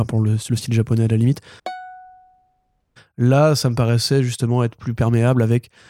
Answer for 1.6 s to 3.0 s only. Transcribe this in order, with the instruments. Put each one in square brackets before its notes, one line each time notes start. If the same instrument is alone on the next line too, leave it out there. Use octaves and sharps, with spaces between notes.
[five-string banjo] F#5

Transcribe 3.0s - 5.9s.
Là, ça me paraissait justement être plus perméable avec